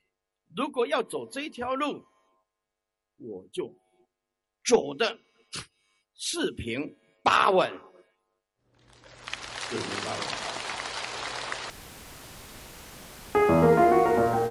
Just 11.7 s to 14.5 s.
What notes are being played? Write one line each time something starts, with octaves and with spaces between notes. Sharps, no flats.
G#4
E2
A#3
F4
F#4
A#4
A#2
G5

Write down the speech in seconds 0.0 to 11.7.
如果要走这条路，我就走的四平八稳。就知道了。